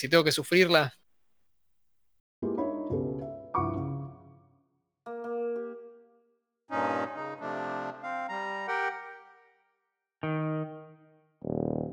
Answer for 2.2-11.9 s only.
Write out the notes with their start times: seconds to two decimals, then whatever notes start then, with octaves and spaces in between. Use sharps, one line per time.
2.42 G#3 A#3 E4 F4 G4 B4
2.57 D4 D#4 A#4 C#5 E5 B5
2.89 C#2 B2 C#4 G4 A4 B4
3.21 E5
3.54 C2 G2 F3 F#5 C#6 D6
3.76 C#3
5.06 A#3
5.24 A#3
5.56 G4
6.71 G2 A#2 C#4 D#4
7.15 C#3 D#4
7.41 C3 F3 A3 D4
8.03 C4 F5
8.29 G3 A#5
8.68 G4 A#4 F#5 G5
10.23 D#3
11.43 D#1